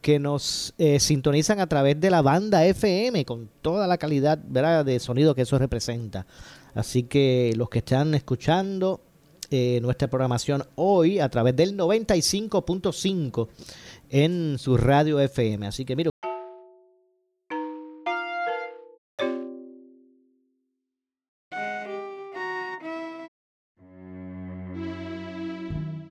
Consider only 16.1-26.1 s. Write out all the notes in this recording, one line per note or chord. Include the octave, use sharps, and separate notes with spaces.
F#4 E5 A5
D#4 B4 A#5
F4 F5 A#5
A#4 B4 A5
C4 F4 G4 C#5 D5
G#3 F#5
G4
F#4 A#5
E4 E5
F#2
E4
D#3 C#4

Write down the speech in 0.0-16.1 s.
que nos eh, sintonizan a través de la banda FM con toda la calidad de sonido que eso representa. Así que los que están escuchando eh, nuestra programación hoy a través del 95.5 en su radio FM. Así que mire,